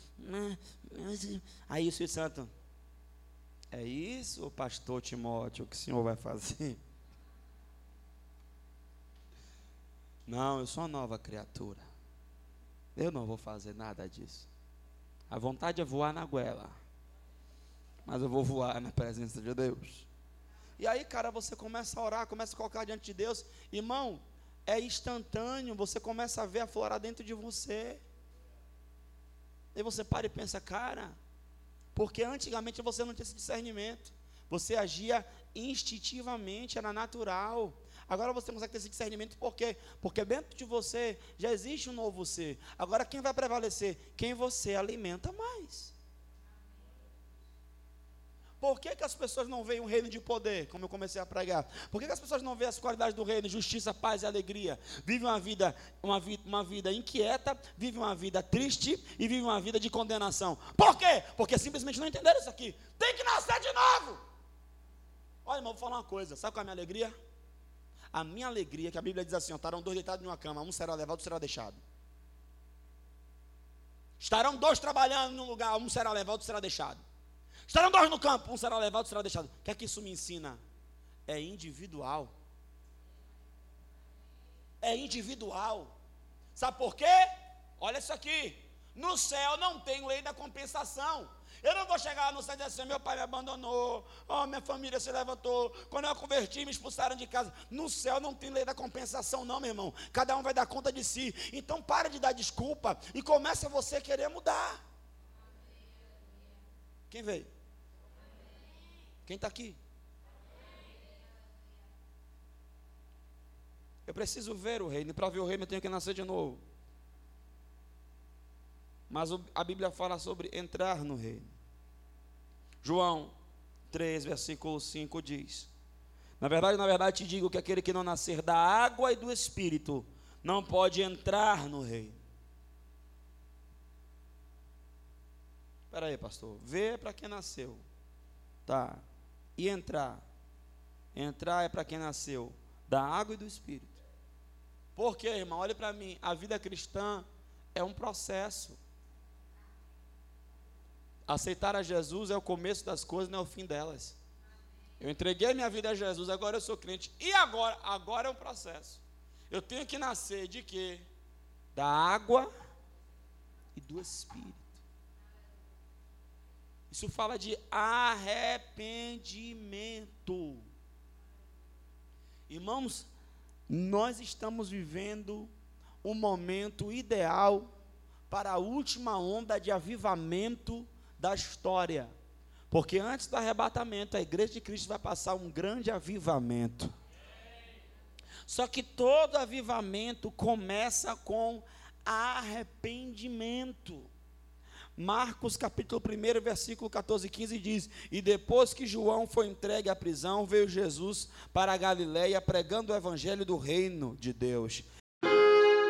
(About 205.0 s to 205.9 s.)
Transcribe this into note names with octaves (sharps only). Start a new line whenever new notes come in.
F4 G#4 C5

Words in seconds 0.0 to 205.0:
Né, aí o Espírito Santo. É isso, pastor Timóteo, que o senhor vai fazer? Não, eu sou uma nova criatura. Eu não vou fazer nada disso. A vontade é voar na goela mas eu vou voar na presença de Deus. E aí, cara, você começa a orar, começa a colocar diante de Deus, irmão, é instantâneo, você começa a ver aflorar dentro de você. E você para e pensa, cara, porque antigamente você não tinha esse discernimento. Você agia instintivamente, era natural. Agora você consegue ter esse discernimento por quê? Porque dentro de você já existe um novo ser. Agora quem vai prevalecer? Quem você alimenta mais. Por que, que as pessoas não veem um reino de poder, como eu comecei a pregar? Por que, que as pessoas não veem as qualidades do reino, justiça, paz e alegria? Vivem uma vida, uma vida, uma vida inquieta, vivem uma vida triste e vivem uma vida de condenação. Por quê? Porque simplesmente não entenderam isso aqui. Tem que nascer de novo. Olha, irmão, vou falar uma coisa. Sabe qual é a minha alegria? A minha alegria é que a Bíblia diz assim: estarão dois deitados em uma cama, um será levado, outro será deixado. Estarão dois trabalhando num lugar, um será levado, outro será deixado. Estarão dois no campo, um será levado, outro será deixado. O que é que isso me ensina? É individual. É individual. Sabe por quê? Olha isso aqui. No céu não tem lei da compensação. Eu não vou chegar lá no céu e dizer assim: meu pai me abandonou, oh, minha família se levantou. Quando eu converti, me expulsaram de casa. No céu não tem lei da compensação, não, meu irmão. Cada um vai dar conta de si. Então para de dar desculpa e comece a você querer mudar. Quem veio? Quem está aqui? Eu preciso ver o reino, para ver o reino eu tenho que nascer de novo. Mas a Bíblia fala sobre entrar no reino. João 3, versículo 5 diz: Na verdade, na verdade te digo que aquele que não nascer da água e do espírito não pode entrar no reino. Espera aí, pastor. Vê para quem nasceu. Tá e entrar. Entrar é para quem nasceu da água e do Espírito. Por quê, irmão? Olha para mim, a vida cristã é um processo. Aceitar a Jesus é o começo das coisas, não é o fim delas. Eu entreguei minha vida a Jesus, agora eu sou crente. E agora? Agora é um processo. Eu tenho que nascer de quê? Da água e do Espírito. Isso fala de arrependimento. Irmãos, nós estamos vivendo um momento ideal para a última onda de avivamento da história. Porque antes do arrebatamento, a igreja de Cristo vai passar um grande avivamento. Só que todo avivamento começa com arrependimento. Marcos capítulo 1, versículo 14 e 15 diz: E depois que João foi entregue à prisão, veio Jesus para a Galiléia pregando o evangelho do reino de Deus